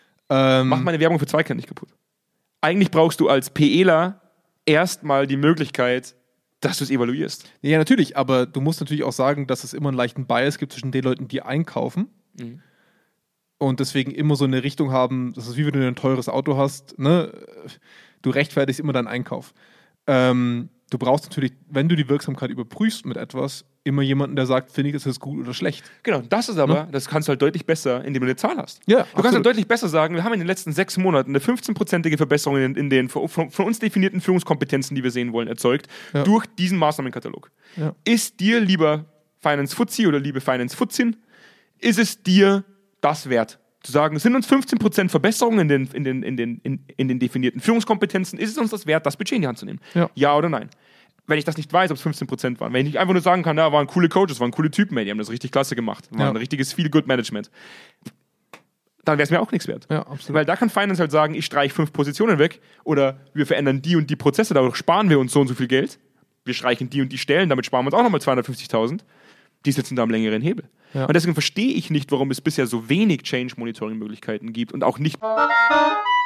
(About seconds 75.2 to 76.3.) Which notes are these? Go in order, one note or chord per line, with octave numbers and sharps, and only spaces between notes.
A3
D4 A#4 E6
F5 A#5
D4 D#4 A5 D#6
G#4
B5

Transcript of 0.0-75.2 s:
ähm, Mach meine Werbung für Zweikern nicht kaputt. Eigentlich brauchst du als PEler erstmal die Möglichkeit, dass du es evaluierst. Ja, natürlich, aber du musst natürlich auch sagen, dass es immer einen leichten Bias gibt zwischen den Leuten, die einkaufen Mhm. und deswegen immer so eine Richtung haben, das ist wie wenn du ein teures Auto hast, ne? du rechtfertigst immer deinen Einkauf. Ähm, du brauchst natürlich, wenn du die Wirksamkeit überprüfst mit etwas, immer jemanden, der sagt, finde ich, ist das gut oder schlecht. Genau, das ist aber, das kannst du halt deutlich besser, indem du eine Zahl hast. Ja, du kannst absolut. halt deutlich besser sagen, wir haben in den letzten sechs Monaten eine 15-prozentige Verbesserung in, in den von, von uns definierten Führungskompetenzen, die wir sehen wollen, erzeugt, Ja. durch diesen Maßnahmenkatalog. Ja. Ist dir, lieber Finance Fuzzi oder liebe Finance Futzin, ist es dir das wert? Zu sagen, sind uns 15% Verbesserungen in den, in, den, in, den, in, in den definierten Führungskompetenzen, ist es uns das wert, das Budget in die Hand zu nehmen? Ja. oder nein? Wenn ich das nicht weiß, ob es 15% waren, wenn ich nicht einfach nur sagen kann, da waren coole Coaches, waren coole Typen, die haben das richtig klasse gemacht, war Ja. ein richtiges Feel-Good-Management, dann wäre es mir auch nichts wert. Ja, absolut. Weil da kann Finance halt sagen, ich streiche fünf Positionen weg oder wir verändern die und die Prozesse, dadurch sparen wir uns so und so viel Geld. Wir streichen die und die Stellen, damit sparen wir uns auch nochmal 250.000. Die sitzen da am längeren Hebel. Ja. Und deswegen verstehe ich nicht, warum es bisher so wenig Change-Monitoring-Möglichkeiten gibt und auch nicht